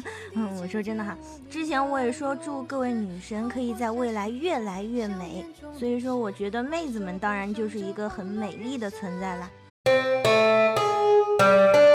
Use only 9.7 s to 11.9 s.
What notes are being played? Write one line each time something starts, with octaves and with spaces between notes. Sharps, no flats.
C4
A3
G#4
G3
D4